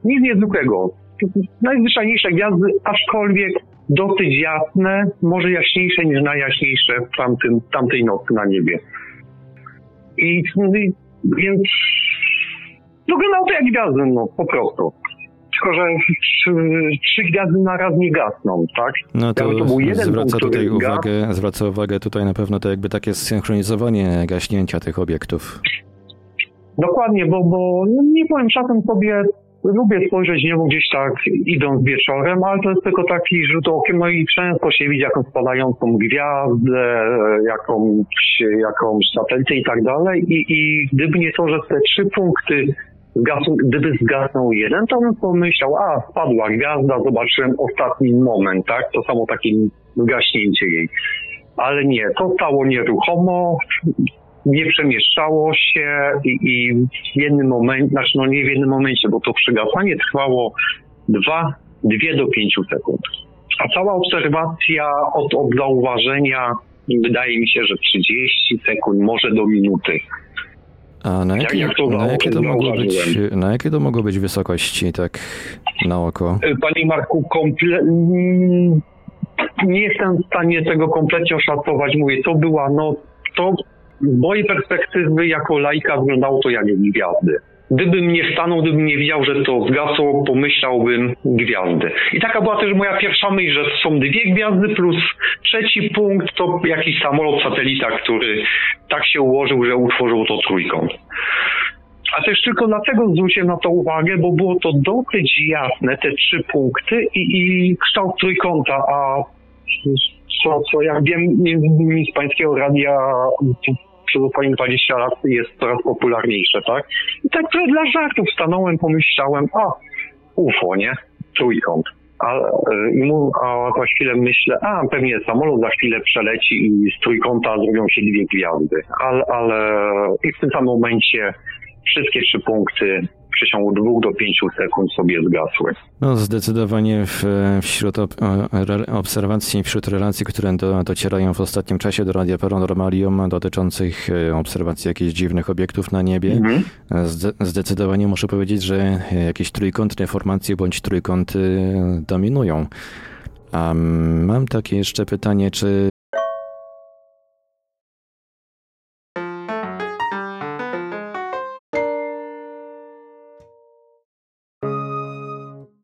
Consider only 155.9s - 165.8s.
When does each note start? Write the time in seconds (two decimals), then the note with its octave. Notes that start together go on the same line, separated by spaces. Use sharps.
156.13 C#5 E5 C#6
159.16 F3
159.48 A3
159.63 F#2
159.80 G#4
160.00 A#5
160.11 G3
160.41 D3
160.59 B3
160.73 F3
160.92 G#3
161.14 F#4
161.33 C5
161.73 D4 A#4 D5 A#5 C7
164.63 C#3 G#3 D#6